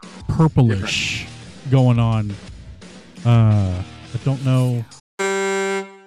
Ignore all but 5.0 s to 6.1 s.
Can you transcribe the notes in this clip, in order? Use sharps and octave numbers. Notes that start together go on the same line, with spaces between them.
G3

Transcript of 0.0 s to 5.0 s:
purplish going on. Uh I don't know